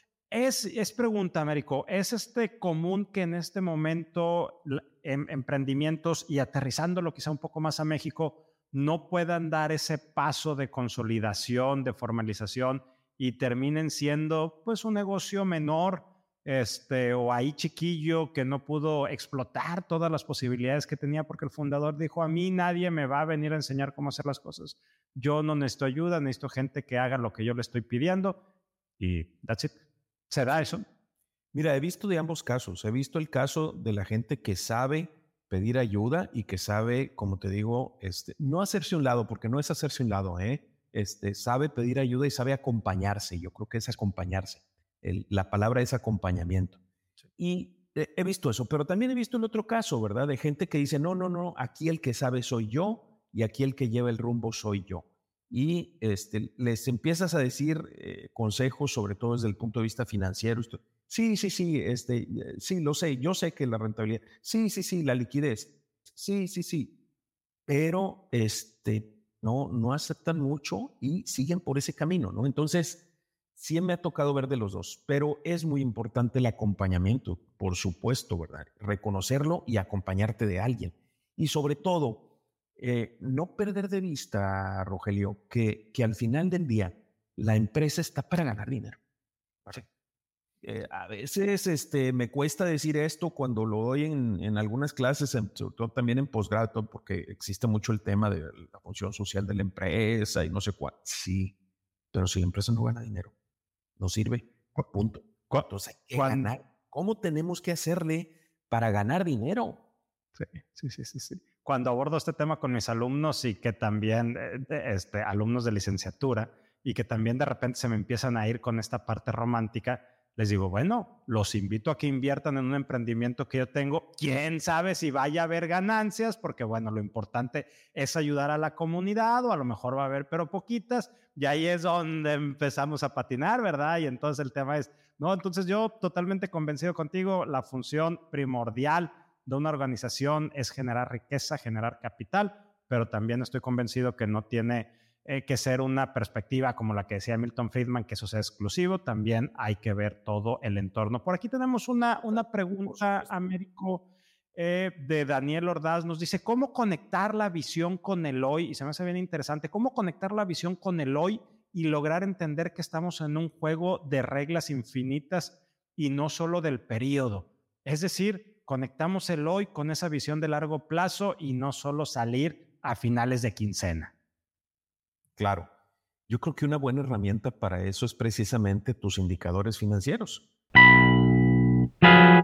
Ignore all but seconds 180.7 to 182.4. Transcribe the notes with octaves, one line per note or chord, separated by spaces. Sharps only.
B1 B5
F3 F#3 G#4 B4 F5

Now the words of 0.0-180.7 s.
Es, es, pregunta, Américo, ¿es este común que en este momento em, emprendimientos y aterrizándolo quizá un poco más a México no puedan dar ese paso de consolidación, de formalización y terminen siendo pues un negocio menor este, o ahí chiquillo que no pudo explotar todas las posibilidades que tenía porque el fundador dijo, a mí nadie me va a venir a enseñar cómo hacer las cosas. Yo no necesito ayuda, necesito gente que haga lo que yo le estoy pidiendo y that's it. ¿Será eso? Mira, he visto de ambos casos. He visto el caso de la gente que sabe pedir ayuda y que sabe, como te digo, este, no hacerse un lado, porque no es hacerse un lado, ¿eh? este, sabe pedir ayuda y sabe acompañarse. Yo creo que es acompañarse. La palabra es acompañamiento. Y he visto eso, pero también he visto el otro caso, ¿verdad? De gente que dice, no, no, no, aquí el que sabe soy yo y aquí el que lleva el rumbo soy yo. Y este, les empiezas a decir eh, consejos, sobre todo desde el punto de vista financiero. Sí, sí, sí, este, sí, lo sé, yo sé que la rentabilidad, sí, sí, sí, la liquidez, sí, sí, sí, pero este, no, no aceptan mucho y siguen por ese camino, ¿no? Entonces, sí me ha tocado ver de los dos, pero es muy importante el acompañamiento, por supuesto, ¿verdad? Reconocerlo y acompañarte de alguien. Y sobre todo, eh, no perder de vista, Rogelio, que, que al final del día la empresa está para ganar dinero. Eh, a veces este, me cuesta decir esto cuando lo doy en, en algunas clases, sobre todo también en posgrado, porque existe mucho el tema de la función social de la empresa y no sé cuál. Sí, pero si la empresa no gana dinero, no sirve. Punto. Entonces hay que ganar. ¿Cómo tenemos que hacerle para ganar dinero? Sí, sí, sí, sí. Cuando abordo este tema con mis alumnos y que también, eh, este, alumnos de licenciatura, y que también de repente se me empiezan a ir con esta parte romántica, les digo, bueno, los invito a que inviertan en un emprendimiento que yo tengo. Quién sabe si vaya a haber ganancias, porque bueno, lo importante es ayudar a la comunidad o a lo mejor va a haber, pero poquitas. Y ahí es donde empezamos a patinar, ¿verdad? Y entonces el tema es, no, entonces yo totalmente convencido contigo, la función primordial de una organización es generar riqueza, generar capital, pero también estoy convencido que no tiene eh, que ser una perspectiva como la que decía Milton Friedman, que eso sea exclusivo, también hay que ver todo el entorno. Por aquí tenemos una, una pregunta, Américo, eh, de Daniel Ordaz, nos dice, ¿cómo conectar la visión con el hoy? Y se me hace bien interesante, ¿cómo conectar la visión con el hoy y lograr entender que estamos en un juego de reglas infinitas y no solo del periodo? Es decir, conectamos el hoy con esa visión de largo plazo y no solo salir a finales de quincena. Claro. Yo creo que una buena herramienta para eso es precisamente tus indicadores financieros.